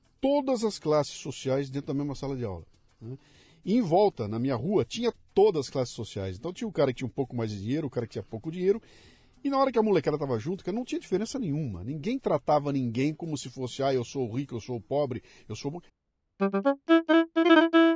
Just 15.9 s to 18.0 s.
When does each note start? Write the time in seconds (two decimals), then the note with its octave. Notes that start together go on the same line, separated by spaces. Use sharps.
16.41 G3
16.53 G3
16.65 C#4
16.90 E4
17.09 D#4
17.13 E4
17.36 E4
17.45 F4
17.49 E4
17.56 D#4
17.60 E4
17.73 E4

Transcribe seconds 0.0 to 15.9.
todas as classes sociais dentro da mesma sala de aula. Né? E em volta, na minha rua, tinha todas as classes sociais. Então tinha o cara que tinha um pouco mais de dinheiro, o cara que tinha pouco dinheiro. E na hora que a molecada tava junto, não tinha diferença nenhuma. Ninguém tratava ninguém como se fosse, ah, eu sou rico, eu sou pobre, eu sou.